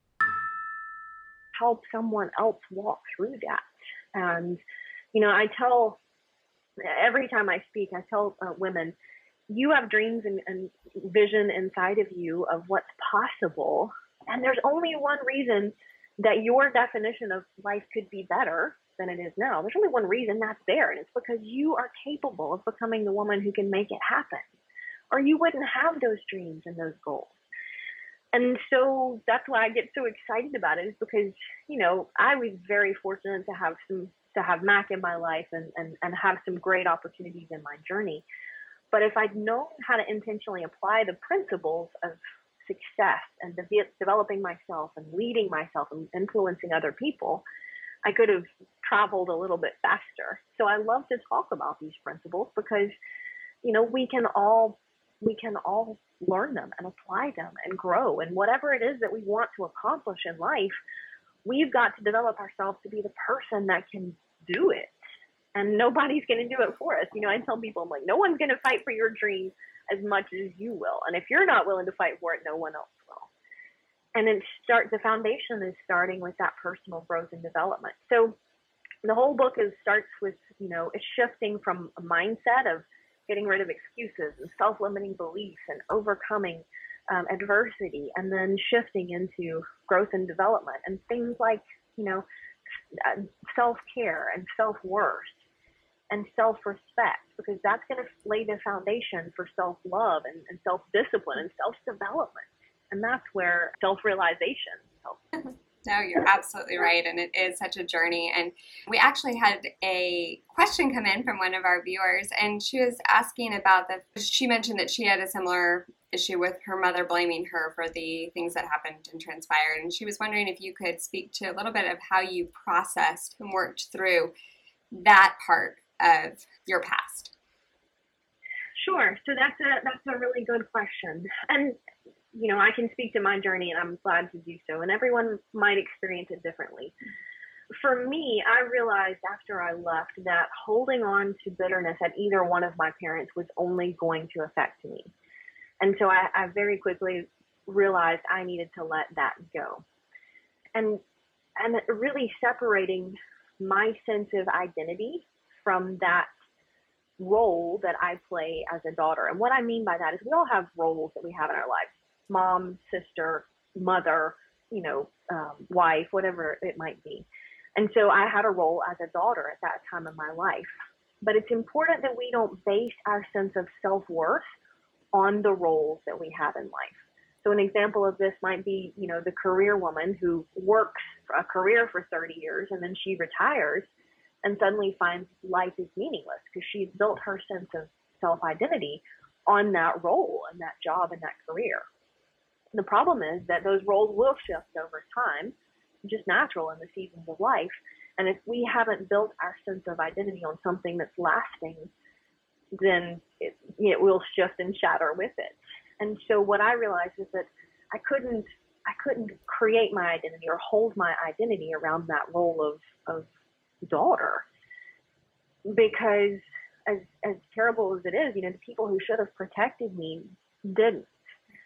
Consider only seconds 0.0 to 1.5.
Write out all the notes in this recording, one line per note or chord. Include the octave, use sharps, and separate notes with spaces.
E6 A6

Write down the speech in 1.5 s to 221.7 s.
help someone else walk through that? And, you know, I tell every time I speak, I tell uh, women, you have dreams and, and vision inside of you of what's possible. And there's only one reason that your definition of life could be better than it is now. There's only one reason that's there, and it's because you are capable of becoming the woman who can make it happen, or you wouldn't have those dreams and those goals. And so that's why I get so excited about it, is because you know I was very fortunate to have some to have Mac in my life and and and have some great opportunities in my journey. But if I'd known how to intentionally apply the principles of success and de- developing myself and leading myself and influencing other people, I could have traveled a little bit faster. So I love to talk about these principles because, you know, we can all we can all learn them and apply them and grow and whatever it is that we want to accomplish in life, we've got to develop ourselves to be the person that can do it. And nobody's going to do it for us. You know, I tell people, I'm like, no one's going to fight for your dream as much as you will. And if you're not willing to fight for it, no one else will and then start the foundation is starting with that personal growth and development. So the whole book is starts with you know it's shifting from a mindset of getting rid of excuses and self-limiting beliefs and overcoming um, adversity, and then shifting into growth and development and things like you know uh, self-care and self-worth and self-respect because that's going to lay the foundation for self-love and, and self-discipline and self-development and that's where self realization helps. No, you're absolutely right. And it is such a journey. And we actually had a question come in from one of our viewers, and she was asking about the. She mentioned that she had a similar issue with her mother blaming her for the things that happened and transpired. And she was wondering if you could speak to a little bit of how you processed and worked through that part of your past. Sure. So that's a that's a really good question. And you know, I can speak to my journey and I'm glad to do so. And everyone might experience it differently. For me, I realized after I left that holding on to bitterness at either one of my parents was only going to affect me. And so I, I very quickly realized I needed to let that go. And and really separating my sense of identity from that role that I play as a daughter. And what I mean by that is we all have roles that we have in our lives mom, sister, mother, you know, um, wife, whatever it might be. And so I had a role as a daughter at that time in my life. But it's important that we don't base our sense of self worth on the roles that we have in life. So an example of this might be, you know, the career woman who works a career for 30 years and then she retires and suddenly finds life is meaningless because she's built her sense of self identity on that role and that job and that career. The problem is that those roles will shift over time, just natural in the seasons of life. And if we haven't built our sense of identity on something that's lasting, then it, it will shift and shatter with it. And so what I realized is that I couldn't I couldn't create my identity or hold my identity around that role of of daughter because as as terrible as it is, you know, the people who should have protected me didn't.